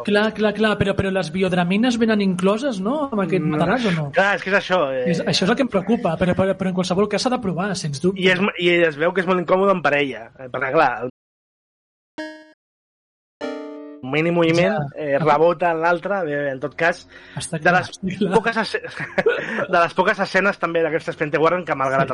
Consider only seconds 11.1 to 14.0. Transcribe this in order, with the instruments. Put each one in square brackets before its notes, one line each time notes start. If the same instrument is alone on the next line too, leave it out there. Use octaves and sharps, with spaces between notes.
[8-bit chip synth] D#4 D#5 G#6
[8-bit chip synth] C4 A#4 D5 [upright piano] D4 A4 D#5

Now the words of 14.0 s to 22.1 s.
mínim moviment Ja. eh, rebota en l'altre, en tot cas, Està de clar, les, clar. poques de les poques escenes també d'aquesta Expediente Warren que malgrat Sí.